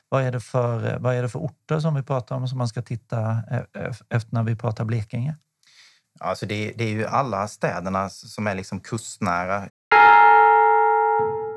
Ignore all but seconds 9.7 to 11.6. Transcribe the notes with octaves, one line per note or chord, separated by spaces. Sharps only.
A4 G#5 A#5 F6 C7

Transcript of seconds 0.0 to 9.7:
Vad är, det för, eh, vad är det för orter som vi pratar om som man ska titta eh, efter när vi pratar Blekinge? Alltså det, det är ju alla städerna som är liksom kustnära.